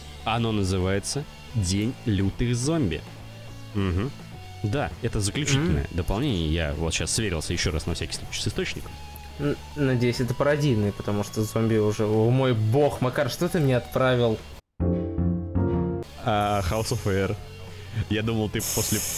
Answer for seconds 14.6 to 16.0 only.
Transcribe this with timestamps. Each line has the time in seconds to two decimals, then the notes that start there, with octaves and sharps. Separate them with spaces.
14.80 F2 E3 A3 D4 G4 C5
15.18 F2
15.55 F#2 C#3 F3 A#3 C#4
15.73 F2